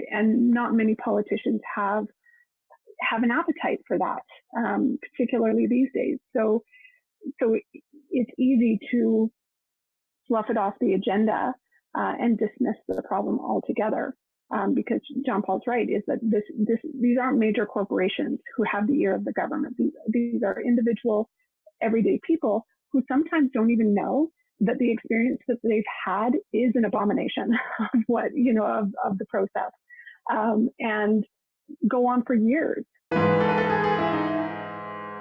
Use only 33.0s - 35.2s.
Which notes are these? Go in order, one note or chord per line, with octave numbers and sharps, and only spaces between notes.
G#2 E3 B4
A4
B4
A4
G#4
G#4
E4
D#4